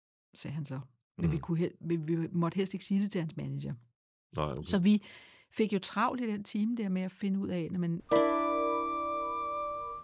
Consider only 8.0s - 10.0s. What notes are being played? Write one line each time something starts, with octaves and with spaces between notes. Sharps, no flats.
D4 E4 A#4 D5 B5 D6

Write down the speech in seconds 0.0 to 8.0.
sagde han så. Men vi, Mhm. kunne vi, vi måtte helst ikke sige det til hans manager. Nej, okay. Så vi fik jo travlt i den time der med at finde ud af, at